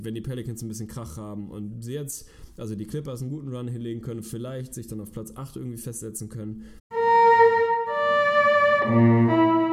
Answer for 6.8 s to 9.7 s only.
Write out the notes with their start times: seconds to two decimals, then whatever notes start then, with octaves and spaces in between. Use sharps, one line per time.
6.95 A#4
7.91 D5
8.86 A#2
9.31 E4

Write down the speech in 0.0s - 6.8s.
Wenn die Pelicans ein bisschen Krach haben und sie jetzt, also die Clippers einen guten Run hinlegen können, vielleicht sich dann auf Platz 8 irgendwie festsetzen können,